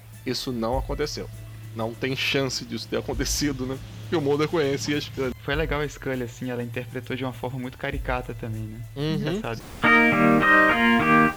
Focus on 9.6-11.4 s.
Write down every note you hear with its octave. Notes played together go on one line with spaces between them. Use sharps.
A#3 D#4 A#4 D#5
D#3 G3 A#3
G3 D#4 C5 D#5
A#3 F4 A#4
D#3 A#3 G4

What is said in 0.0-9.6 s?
Isso não aconteceu. Não tem chance disso ter acontecido, né? Porque o Mulder conhecia as coisas. Foi legal a Scully, assim, ela interpretou de uma forma muito caricata também, né? Uhum, Engraçado.